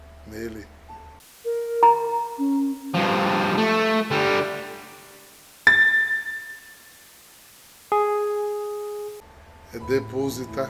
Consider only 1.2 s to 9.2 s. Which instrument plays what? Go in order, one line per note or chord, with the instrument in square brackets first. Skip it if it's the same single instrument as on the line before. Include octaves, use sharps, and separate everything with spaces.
[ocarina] A#4
[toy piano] A#5
[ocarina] C#4
[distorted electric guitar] G2 F3
A3
D3 G3
[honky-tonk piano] A6
[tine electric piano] G#4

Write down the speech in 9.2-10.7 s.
é depositar